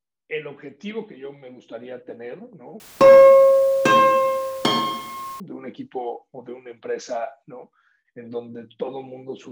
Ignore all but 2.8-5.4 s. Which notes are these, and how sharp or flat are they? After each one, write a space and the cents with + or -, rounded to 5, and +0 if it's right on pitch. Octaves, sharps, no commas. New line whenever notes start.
C#5 -40
C5 +30
C6 +45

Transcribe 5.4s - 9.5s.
De un equipo o de una empresa, ¿no? En donde todo el mundo